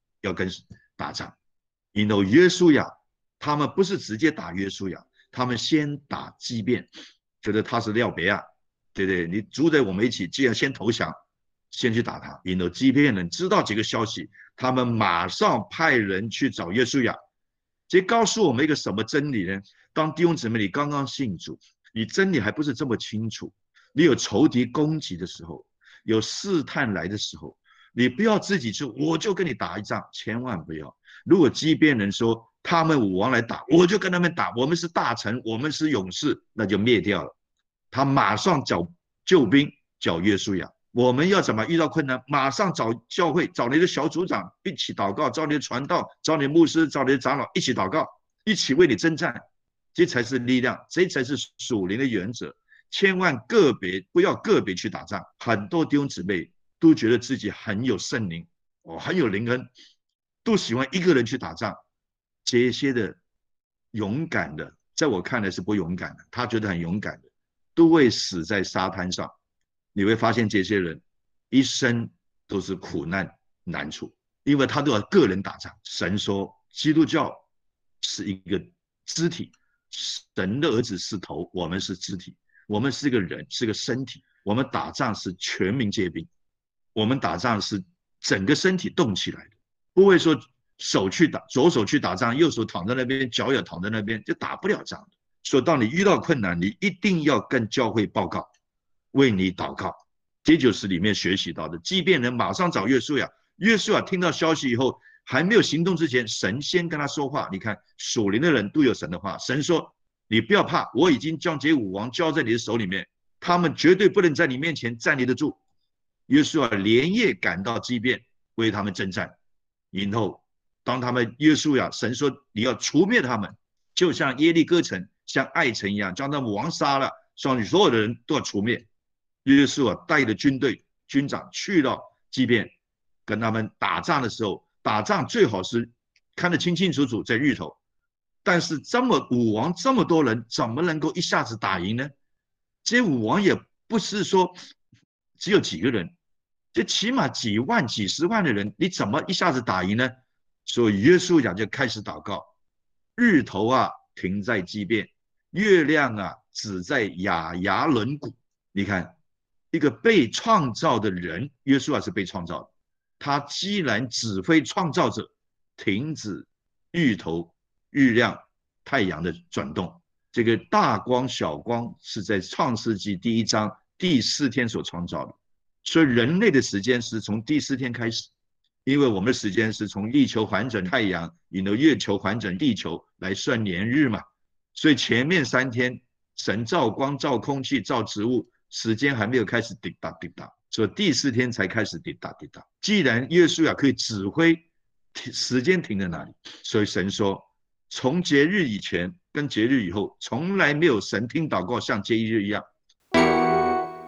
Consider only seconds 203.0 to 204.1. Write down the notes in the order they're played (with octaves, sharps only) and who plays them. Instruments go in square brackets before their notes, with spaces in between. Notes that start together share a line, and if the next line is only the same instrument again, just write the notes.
[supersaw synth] E2 G4 C#7 [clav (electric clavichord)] E4 A#4 [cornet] F#4